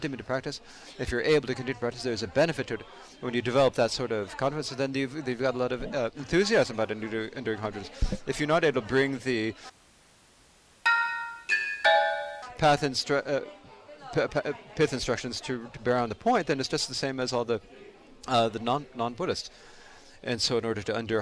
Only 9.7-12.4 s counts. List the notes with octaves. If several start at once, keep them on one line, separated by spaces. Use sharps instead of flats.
A#5 F6 F#6 A#6
G#6 A6 D#7 E7
D5 E5 G#5 F#6 G6 A6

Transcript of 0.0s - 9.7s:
them into practice, if you're able to continue to practice, there's a benefit to it. When you develop that sort of confidence, then you've, you've got a lot of uh, enthusiasm about enduring hardness. If you're not able to bring the